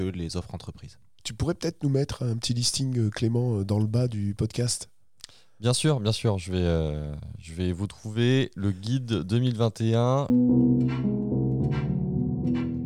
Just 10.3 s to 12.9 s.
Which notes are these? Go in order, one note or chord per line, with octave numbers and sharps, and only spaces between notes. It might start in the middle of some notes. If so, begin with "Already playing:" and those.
Already playing: B2 B3
C2
C3
G#3
C2
D2
F#3
E1
E2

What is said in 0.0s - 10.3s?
les offres entreprises. Tu pourrais peut-être nous mettre un petit listing, euh, Clément, euh, dans le bas du podcast? Bien sûr, bien sûr, je vais, euh, je vais vous trouver le guide 2021.